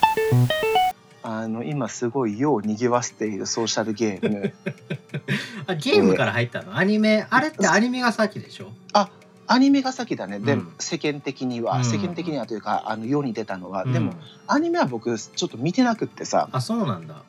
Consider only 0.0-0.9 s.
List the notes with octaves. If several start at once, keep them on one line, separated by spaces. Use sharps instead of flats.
A5
A4
B2
D#5
A4
F#5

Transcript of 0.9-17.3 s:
あの今すごい世を賑わせているソーシャルゲーム。あゲームから入ったの？アニメ？あれってアニメが先でしょ？アニメが先だね。で、うん。世間的には、うん。世間的にはというかあの世に出たのは、うん。でもアニメは僕ちょっと見てなくってさ。あそうなんだ。